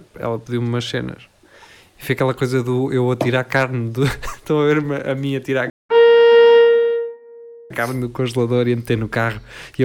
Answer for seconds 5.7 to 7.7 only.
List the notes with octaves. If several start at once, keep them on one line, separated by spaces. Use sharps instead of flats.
A#4